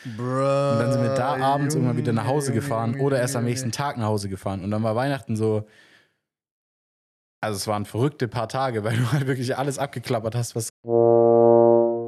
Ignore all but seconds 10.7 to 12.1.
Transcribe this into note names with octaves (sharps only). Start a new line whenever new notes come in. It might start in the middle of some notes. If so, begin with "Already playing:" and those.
A#2